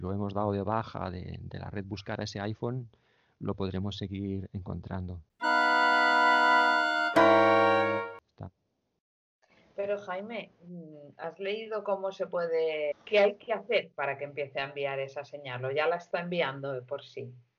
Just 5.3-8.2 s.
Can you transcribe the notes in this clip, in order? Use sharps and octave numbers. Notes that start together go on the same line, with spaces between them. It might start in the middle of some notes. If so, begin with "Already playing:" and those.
B3 D#4 F5 B5 F#6
G#2 E4 A#4 C#5 G5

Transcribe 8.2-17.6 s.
Está- Pero Jaime, mm, ¿has leído cómo se puede, qué hay que hacer para que empiece a enviar esa señal? ¿O ya la está enviando de por sí?